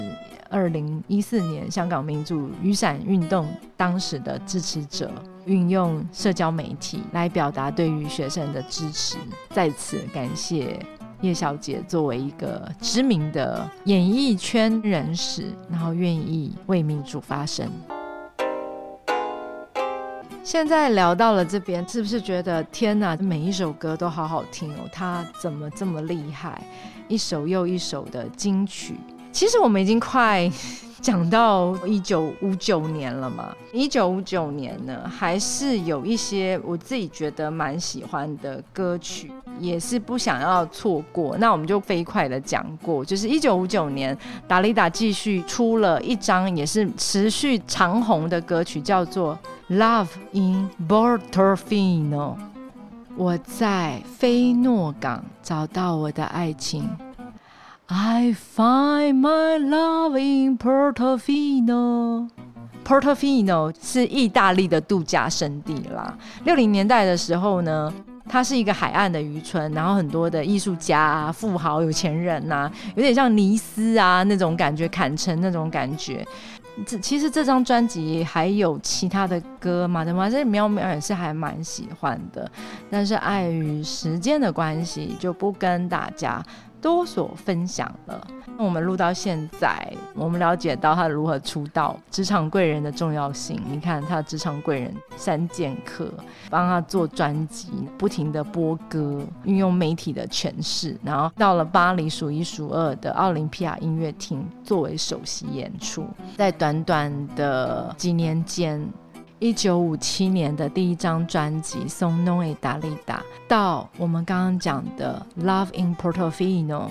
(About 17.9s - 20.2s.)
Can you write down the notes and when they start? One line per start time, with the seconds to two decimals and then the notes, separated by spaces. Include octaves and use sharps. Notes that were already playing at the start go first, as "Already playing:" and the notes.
Already playing: G#3 D4 F4
18.39 D#3 G3 C4
19.08 D3 G#3 B3 F4
19.75 G#3 C4 G4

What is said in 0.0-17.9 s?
二零一四年香港民主雨伞运动当时的支持者。运用社交媒体来表达对于学生的支持，在此感谢叶小姐作为一个知名的演艺圈人士，然后愿意为民主发声。